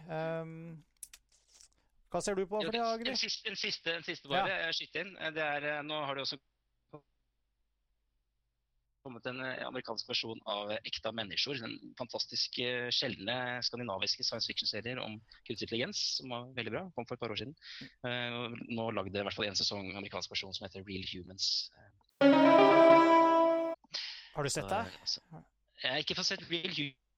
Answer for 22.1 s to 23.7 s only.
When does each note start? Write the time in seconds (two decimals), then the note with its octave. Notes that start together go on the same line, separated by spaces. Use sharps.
22.21 C#4
22.32 D#4
22.45 E4
22.58 G4
22.71 E4
22.90 E4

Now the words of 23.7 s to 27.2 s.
Har du sett det? så, altså, Jeg har ikke fått sett Real